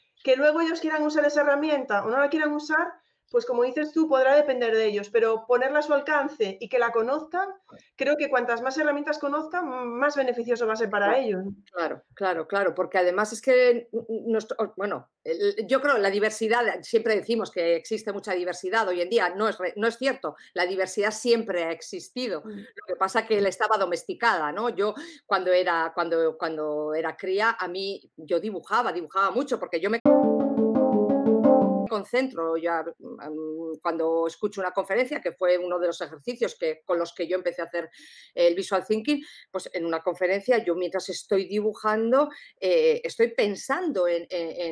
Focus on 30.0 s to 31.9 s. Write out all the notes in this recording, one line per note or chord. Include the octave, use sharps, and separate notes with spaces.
C4 D4
A3
C#4
A3
C4 D#4
G#3
C#4
A3
C4 D4
G3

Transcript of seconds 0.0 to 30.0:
Que luego ellos quieran usar esa herramienta o no la quieran usar, pues como dices tú, podrá depender de ellos, pero ponerla a su alcance y que la conozcan, creo que cuantas más herramientas conozcan, más beneficioso va a ser para ellos. Claro, claro, claro, porque además es que, nuestro, bueno, yo creo la diversidad, siempre decimos que existe mucha diversidad hoy en día, no es, no es cierto, la diversidad siempre ha existido, mm. lo que pasa que la estaba domesticada, ¿no? Yo cuando era, cuando, cuando era cría, a mí yo dibujaba, dibujaba mucho, porque yo me